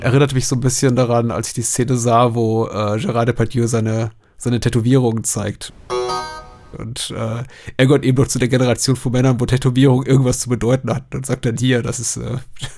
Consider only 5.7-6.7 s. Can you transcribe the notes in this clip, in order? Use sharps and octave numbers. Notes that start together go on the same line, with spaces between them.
B2
D#4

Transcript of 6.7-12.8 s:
Und äh, er gehört eben noch zu der Generation von Männern, wo Tätowierung irgendwas zu bedeuten hat. Und sagt dann hier, das ist, äh,